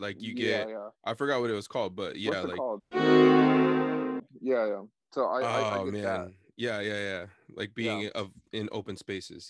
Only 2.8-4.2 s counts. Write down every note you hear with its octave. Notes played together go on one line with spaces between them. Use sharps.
D#3 A3 C4 F#4